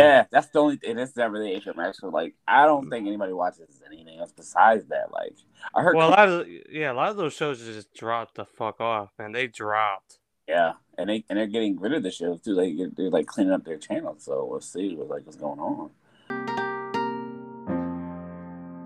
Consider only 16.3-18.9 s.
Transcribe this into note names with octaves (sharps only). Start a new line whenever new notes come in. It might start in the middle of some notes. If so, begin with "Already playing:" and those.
Already playing: C3 G3 A#3 G4
A#4
G4
C3 G3 A#3 A#4
F2 F3 C4